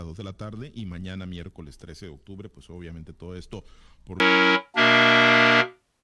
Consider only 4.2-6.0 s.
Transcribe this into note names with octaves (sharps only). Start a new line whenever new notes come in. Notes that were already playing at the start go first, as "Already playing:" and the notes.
Already playing: F#3 C#4 E4 A#4
B2 A#3 D4 A#4 E5